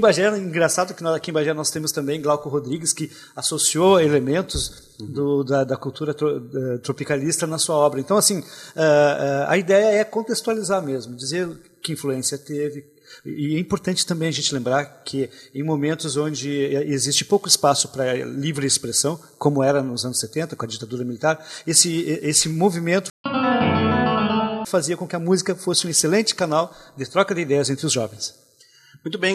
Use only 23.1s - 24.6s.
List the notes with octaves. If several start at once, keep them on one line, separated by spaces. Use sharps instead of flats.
C#4
C4
B3
A#3
F#2 D#3 F#3 A3
A3
B3
A3
G#3
A3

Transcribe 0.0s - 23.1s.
em Bagé, é engraçado que nós, aqui em Bagé nós temos também Glauco Rodrigues, que associou elementos do, da, da, cultura tropicalista na sua obra. Então, assim, a, a ideia é contextualizar mesmo, dizer que influência teve, e é importante também a gente lembrar que em momentos onde existe pouco espaço para livre expressão, como era nos anos 70, com a ditadura militar, esse, esse movimento